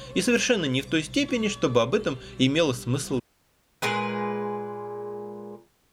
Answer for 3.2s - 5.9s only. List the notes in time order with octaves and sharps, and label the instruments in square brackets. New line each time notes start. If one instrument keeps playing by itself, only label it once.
[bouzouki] A#2 G#3 G#4 B4